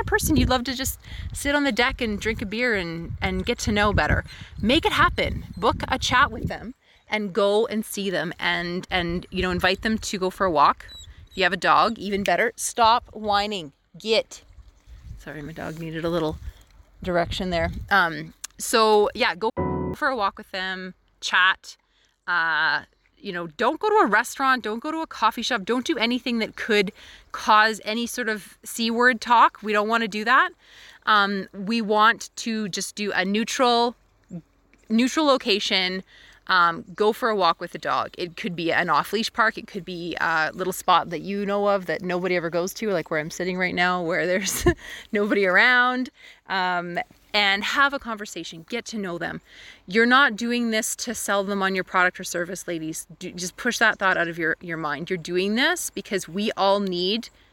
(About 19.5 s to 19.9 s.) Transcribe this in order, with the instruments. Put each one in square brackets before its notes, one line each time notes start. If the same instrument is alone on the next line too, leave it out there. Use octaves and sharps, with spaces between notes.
[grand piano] E2 D3 F#3 C4 B5